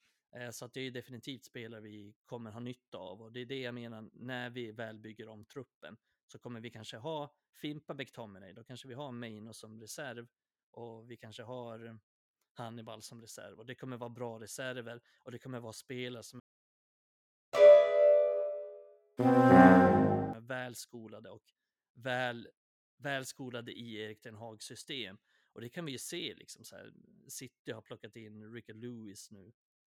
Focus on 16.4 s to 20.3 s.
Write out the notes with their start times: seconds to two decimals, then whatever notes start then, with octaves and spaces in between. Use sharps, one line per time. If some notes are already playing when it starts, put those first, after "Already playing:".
17.53 G#4 B4 D5 E5
19.19 B2 C4
19.50 F#2
19.84 G#1